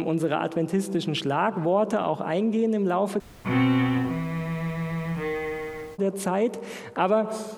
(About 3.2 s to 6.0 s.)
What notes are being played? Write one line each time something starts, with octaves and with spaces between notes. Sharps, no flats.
B2 C4
E3
D#3